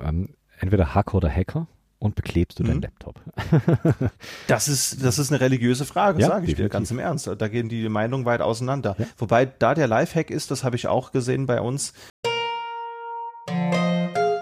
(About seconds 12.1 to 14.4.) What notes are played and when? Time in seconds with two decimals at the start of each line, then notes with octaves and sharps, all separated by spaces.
12.25 A#4
13.48 D3 F3
13.72 C5 D#5
14.15 G#4 F5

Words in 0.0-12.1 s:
Ähm, entweder Hacker oder Hacker und beklebst du deinen Mhm. Laptop? Das ist, das ist eine religiöse Frage, Ja, sage ich dir ganz im Ernst. Da gehen die Meinungen weit auseinander. Ja. Wobei da der Lifehack ist, das habe ich auch gesehen bei uns.